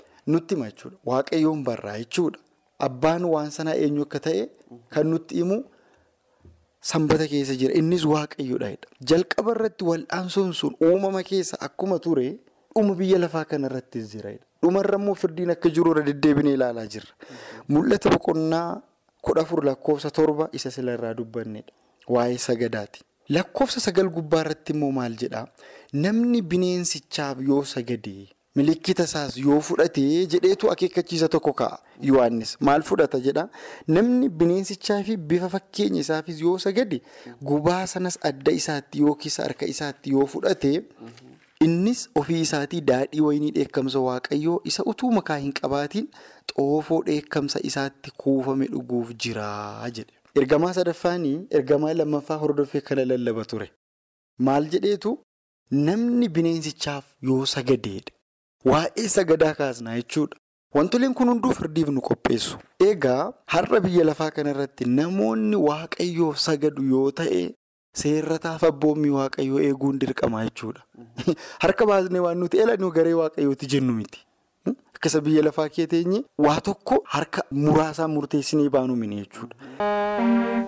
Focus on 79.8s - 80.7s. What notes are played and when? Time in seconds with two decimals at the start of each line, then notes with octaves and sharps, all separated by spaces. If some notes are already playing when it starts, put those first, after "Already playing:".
Already playing: G#3
80.18 G3 A#3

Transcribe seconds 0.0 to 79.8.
nutti hima jechuudha. Waaqayyoon barraa jechuudha. Abbaan waan sanaa eenyu akka ta'e kan nutti himu sanbata keessa jira. Innis waaqayyoodha. Jalqaba irratti wal'aansoon sun uumama keessa akkuma ture dhuma biyya lafaa kana irrattis jira. Dhumarra immoo firdiin akka jiru irra deddeebinee ilaalaa jirra. Mul'ata boqonnaa kudha afur lakkoofsa torba isa sila irraa dubbannedha. Waa'ee sagadaati. Lakkoofsa sagal gubbaa irratti immoo maal jedhaa? Namni bineensichaaf yoo sagade milikkita isaas yoo fudhate jedheetu akeekkachiisa tokko ka'a. Yohaannis maal fudhata jedhaa? Namni bineensichaa fi bifa fakkeenya isaafis yoo sagade gubaa sanas adda isaatti yookiis harka isaatti yoo fudhate innis ofii isaatii daadhii wayinii dheekkamsa waaqayyoo isa utuu makaa hin qabaatiin xoofoo dheekkamsa isaatti kuufame dhuguuf jiraa jedhe. Ergamaa sadaffaanii ergamaa lammaffaa hordofee kana lallaba ture. Maal jedheetu namni bineensichaaf yoo sagadeedha. Waa'ee sagadaa kaasnaa jechuudha. Wantoleen kun hunduu firdiif nu qopheessu. Egaa har'a biyya lafaa kanarratti namoonni waaqayyoof sagadu yoo ta'e seerrataaf abboommii waaqayyoo eeguun dirqama jechuudha. Harka baasnee waan nuti eelannu garee waaqayyooti jennu miti. Akkasa biyya lafaa kee teenye waa tokko harka muraasaa murteessinee baanu mini jechuudha.